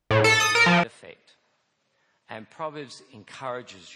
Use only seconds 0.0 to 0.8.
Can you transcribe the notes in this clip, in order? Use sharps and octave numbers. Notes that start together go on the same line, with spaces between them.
A2
A4
D#6
A#4
F3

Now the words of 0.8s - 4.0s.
effect. And Proverbs encourages